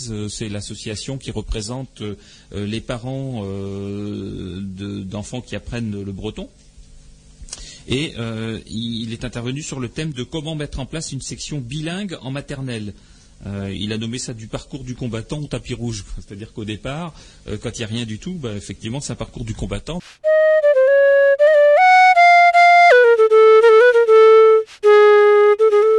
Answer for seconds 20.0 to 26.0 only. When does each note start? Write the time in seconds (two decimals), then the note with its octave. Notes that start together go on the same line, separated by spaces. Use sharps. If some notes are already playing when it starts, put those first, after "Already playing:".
20.24 D#5
20.63 D5
20.75 C5
20.88 C#5
21.39 D5
21.47 D#5
21.54 D5
21.77 F#5
22.16 F5
22.53 F5
22.91 B4
23.04 A#4
23.18 A4
23.30 A4
23.62 A#4
23.69 A4
23.81 B4
23.94 A#4
24.07 A4
24.84 G#4
25.59 A4
25.71 G#4
25.82 A4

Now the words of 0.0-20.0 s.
Euh, C'est l'association qui représente les parents de- d'enfants qui apprennent le breton. Et il est intervenu sur le thème de comment mettre en place une section bilingue en maternelle. Euh, il a nommé ça du parcours du combattant au tapis rouge. C'est-à-dire qu'au départ, euh, quand il n'y a rien du tout, bah, effectivement, c'est un parcours du combattant.